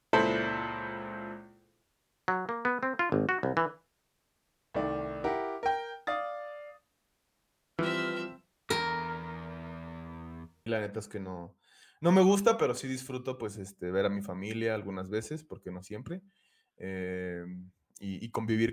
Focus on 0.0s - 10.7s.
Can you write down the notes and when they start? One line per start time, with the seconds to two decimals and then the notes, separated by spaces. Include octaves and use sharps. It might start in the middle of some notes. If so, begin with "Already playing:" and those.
0.13 C#2 A#2 E4 A4 C5 A5
2.28 F#3
2.49 A#3
2.65 B3
2.83 C4
2.99 F4
3.12 G#1
3.29 F#4
3.43 C2
3.57 E3
4.74 C2 D#3 A3 D5
5.24 E4 G4 A#4 F#5
5.63 A#4 G5
6.07 D5 F5 D#6 A6
7.79 E3 F3 G3 C4 G4 B4 E5 F6
8.70 E2 A#4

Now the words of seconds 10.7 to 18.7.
la neta es que no. No me gusta, pero sí disfruto, pues, este, ver a mi familia algunas veces, porque no siempre. eh, y, y convivir